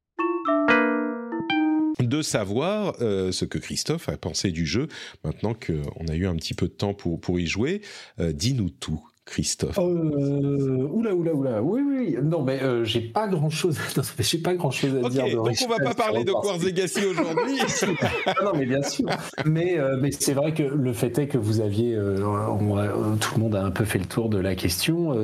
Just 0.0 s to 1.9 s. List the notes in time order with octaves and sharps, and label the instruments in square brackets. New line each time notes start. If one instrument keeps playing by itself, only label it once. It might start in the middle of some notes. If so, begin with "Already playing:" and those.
[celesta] E4 C#6 E7 [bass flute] F4
[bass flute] D4 [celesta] E5 D6 E6
[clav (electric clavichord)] A#3 B4
[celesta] E4
[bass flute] D#4 [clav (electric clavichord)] G5